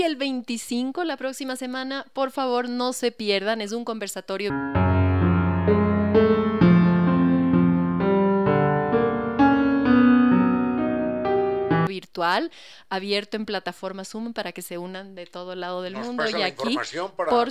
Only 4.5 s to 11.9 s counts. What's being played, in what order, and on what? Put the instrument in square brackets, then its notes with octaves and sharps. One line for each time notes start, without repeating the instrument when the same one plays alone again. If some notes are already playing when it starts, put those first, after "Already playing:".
Already playing: [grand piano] C#3
F#2
F3
G#3
A3
F3
C4
F3
G3
D3
A#3
C#4
B3
F#3
D#4
G4
E3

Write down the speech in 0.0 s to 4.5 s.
el 25, la próxima semana, por favor, no se pierdan. Es un conversatorio